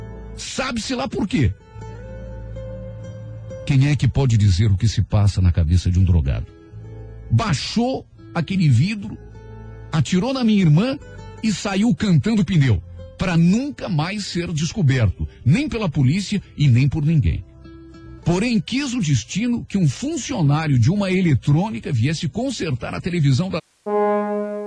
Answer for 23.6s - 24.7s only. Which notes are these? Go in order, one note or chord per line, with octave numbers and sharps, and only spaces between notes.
G#3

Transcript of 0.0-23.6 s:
Sabe-se lá por quê? Quem é que pode dizer o que se passa na cabeça de um drogado? Baixou aquele vidro, atirou na minha irmã e saiu cantando pneu, para nunca mais ser descoberto, nem pela polícia e nem por ninguém. Porém, quis o destino que um funcionário de uma eletrônica viesse consertar a televisão da